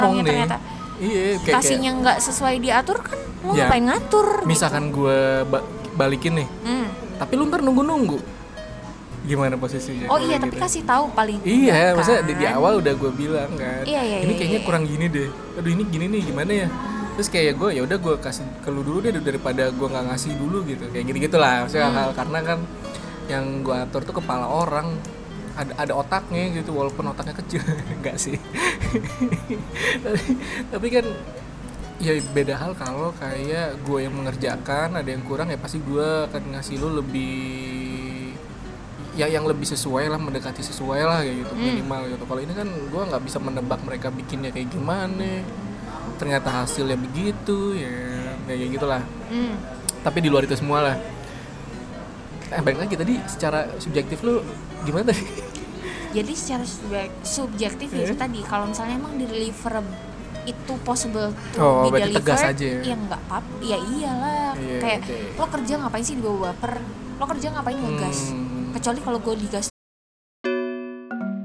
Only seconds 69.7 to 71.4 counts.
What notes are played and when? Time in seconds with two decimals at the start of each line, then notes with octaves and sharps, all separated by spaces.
70.44 B3 F#4 C#5
71.11 A#3
71.21 G3